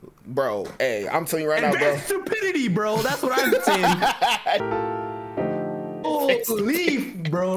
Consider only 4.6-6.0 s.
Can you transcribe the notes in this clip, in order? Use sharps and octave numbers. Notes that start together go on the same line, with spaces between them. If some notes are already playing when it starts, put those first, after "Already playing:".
Already playing: A2 A3 G4 A#4
F4 A4
D3 F3 A3 D#4 G4